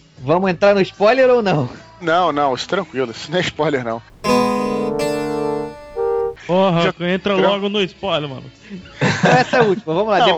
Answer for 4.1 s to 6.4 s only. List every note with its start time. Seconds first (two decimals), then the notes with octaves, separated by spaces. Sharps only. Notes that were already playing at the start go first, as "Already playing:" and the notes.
4.24 B2 G#3 B3
4.57 D3 A3 A#4
4.99 D4
5.96 G4 A#4